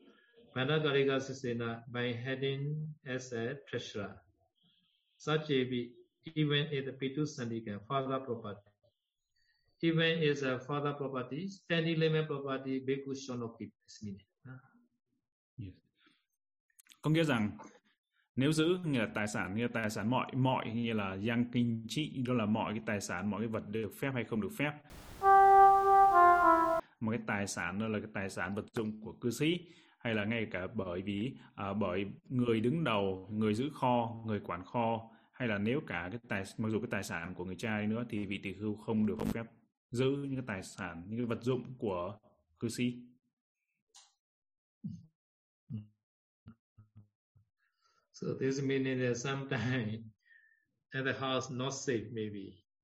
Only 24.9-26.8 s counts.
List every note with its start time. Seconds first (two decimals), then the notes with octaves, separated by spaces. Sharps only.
25.23 G4
25.83 G4
26.12 F4
26.42 E4